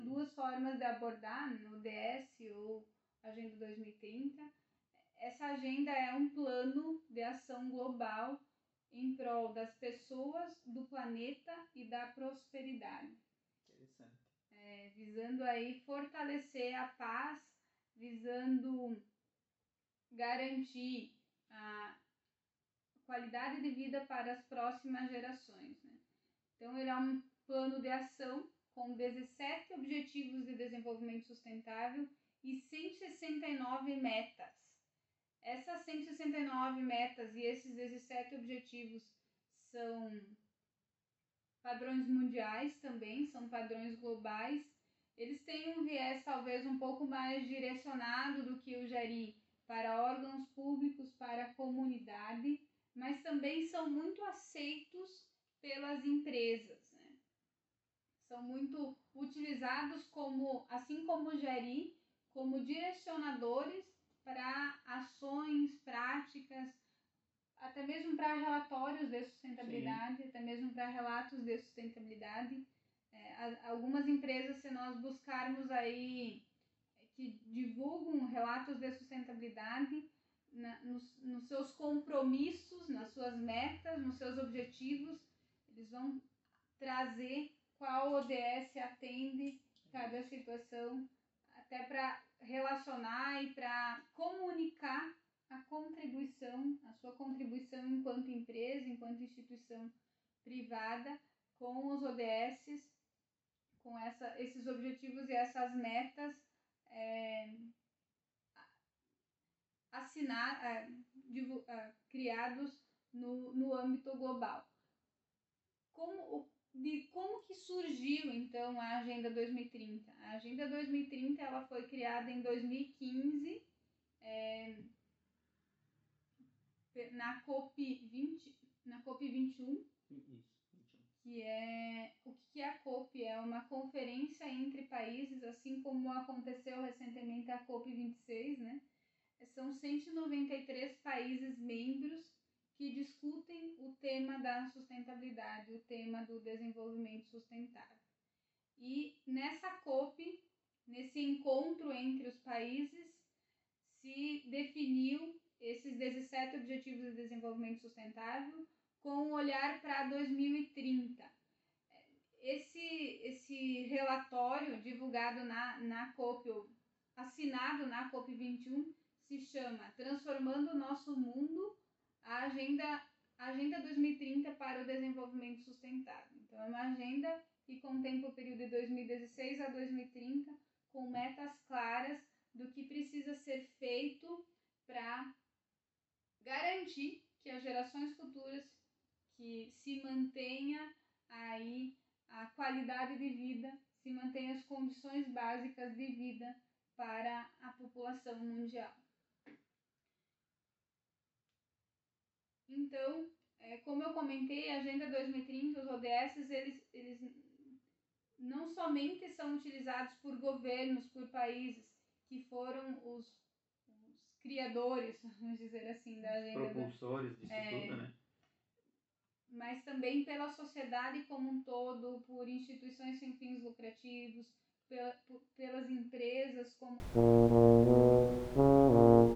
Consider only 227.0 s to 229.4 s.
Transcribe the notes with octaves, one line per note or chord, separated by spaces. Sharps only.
A#2
A#2
B2
C#3
A#2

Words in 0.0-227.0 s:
duas formas de abordar, no ODS ou Agenda 2030. Essa agenda é um plano de ação global em prol das pessoas, do planeta e da prosperidade Interessante. É, visando aí fortalecer a paz, visando garantir a qualidade de vida para as próximas gerações. Né? Então, ele é um plano de ação com 17 Objetivos de Desenvolvimento Sustentável e 169 metas. Essas 169 metas e esses 17 objetivos são padrões mundiais também, são padrões globais. Eles têm um viés talvez um pouco mais direcionado do que o GERI para órgãos públicos, para a comunidade, mas também são muito aceitos pelas empresas. Né? São muito utilizados como, assim como o GERI, como direcionadores para ações, práticas, até mesmo para relatórios de sustentabilidade, até mesmo para relatos de sustentabilidade. É, algumas empresas, se nós buscarmos aí é, que divulgam relatos de sustentabilidade na- nos, nos seus compromissos, nas suas metas, nos seus objetivos, eles vão trazer qual ODS atende cada situação, até para relacionar e para comunicar a contribuição, a sua contribuição enquanto empresa, enquanto instituição privada, com os ODS, com essa, esses objetivos e essas metas é, assinar, é, divu- é, criados no, no âmbito global. Como, de como que surgiu então a Agenda 2030? A Agenda 2030 ela foi criada em 2015 é, pe- na COP 20, na COP 21 Isso, 21. que é o que é a COP é uma conferência entre países, assim como aconteceu recentemente a COP 26, né? São 193 países membros que discutem o tema da sustentabilidade, o tema do desenvolvimento sustentável. E nessa COP, nesse encontro entre os países, se definiu esses 17 Objetivos de Desenvolvimento Sustentável com um olhar para 2030. Esse, esse relatório divulgado na, na COP, assinado na COP21, se chama Transformando o Nosso Mundo, a Agenda, agenda 2030 para o Desenvolvimento Sustentável. Então, é uma agenda que contempla o período de 2016 a 2030, com metas claras do que precisa ser feito para garantir que as gerações futuras que se mantenha aí a qualidade de vida, se mantenha as condições básicas de vida para a população mundial. Então, é, como eu comentei, a Agenda 2030, os ODS, eles, eles não somente são utilizados por governos, por países que foram os, os criadores, vamos dizer assim, da Agenda Propulsores disso É. tudo, né? mas também pela sociedade como um todo, por instituições sem fins lucrativos, pela, por- pelas empresas como